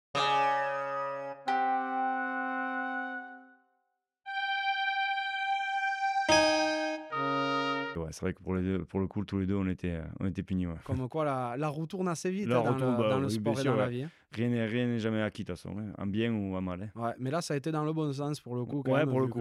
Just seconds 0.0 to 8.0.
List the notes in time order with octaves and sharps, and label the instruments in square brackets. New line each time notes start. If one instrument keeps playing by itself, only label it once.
[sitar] C#3 [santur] C#4 D5 D#5
[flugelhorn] C4 [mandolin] G4 [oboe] F#5
[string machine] G5
[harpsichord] D#4 G#5
[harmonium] C#3 [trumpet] A#4 [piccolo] D#6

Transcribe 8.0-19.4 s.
Ouais. C'est vrai que pour, les deux, pour le coup, tous les deux, on était, euh, on était punis. Ouais. Comme quoi, la, la roue tourne assez vite La hein, dans, roue tourne, le, bah, dans le sport et dans la vie. hein. Rien n'est rien n'est jamais acquis, de toute façon, hein. en bien ou en mal. hein. Ouais, mais là, ça a été dans le bon sens pour le coup. quand Ouais, même, pour le coup.